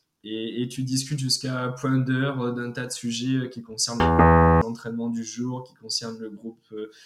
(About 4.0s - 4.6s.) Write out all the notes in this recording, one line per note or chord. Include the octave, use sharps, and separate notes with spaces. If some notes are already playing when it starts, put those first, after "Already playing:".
Already playing: E2
E2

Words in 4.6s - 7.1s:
l'entraînement du jour, qui concernent le groupe euh,